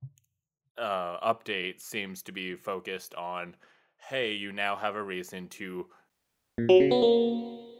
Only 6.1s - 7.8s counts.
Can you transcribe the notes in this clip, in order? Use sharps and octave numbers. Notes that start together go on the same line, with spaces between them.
A#2
F#3
C#3
B3
A#3